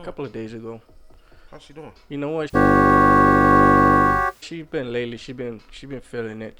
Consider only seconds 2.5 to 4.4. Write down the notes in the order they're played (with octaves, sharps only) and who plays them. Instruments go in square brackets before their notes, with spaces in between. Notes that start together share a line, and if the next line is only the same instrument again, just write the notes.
[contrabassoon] G1 [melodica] F#4 G4 C#5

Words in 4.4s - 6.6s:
She's been lately. She's been she's been feeling it.